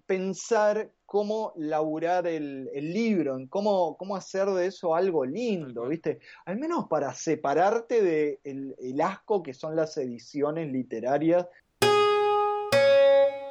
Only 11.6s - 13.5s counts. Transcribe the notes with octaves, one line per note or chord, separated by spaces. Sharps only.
G#4
C#4